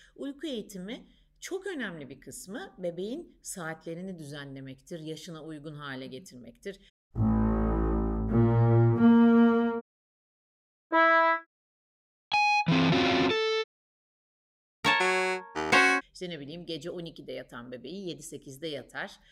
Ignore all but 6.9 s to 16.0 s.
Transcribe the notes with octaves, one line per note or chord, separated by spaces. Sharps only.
A1
A#2
A#3
E4
G#5
E3 C4
C4 C#4 F4 F#4
A4
A#4 C#5 A5
F#3
D#2
C#4 F#4 C5 C#5